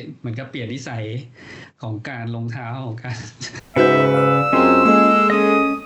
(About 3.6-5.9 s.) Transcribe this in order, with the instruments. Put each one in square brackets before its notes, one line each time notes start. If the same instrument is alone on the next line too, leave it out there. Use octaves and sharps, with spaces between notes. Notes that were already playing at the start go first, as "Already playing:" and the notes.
[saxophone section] G#2 B4 [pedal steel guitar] C#3 G6 [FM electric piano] D#4 F#4 C5 [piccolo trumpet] E5
[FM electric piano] D5 F5 [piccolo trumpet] E6
[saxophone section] F#2 G#3 C4 [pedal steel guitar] C#4 F4 [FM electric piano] C6
[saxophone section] G#3 [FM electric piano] A#3 A4
[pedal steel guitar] C#4 D#5 [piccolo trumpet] D#6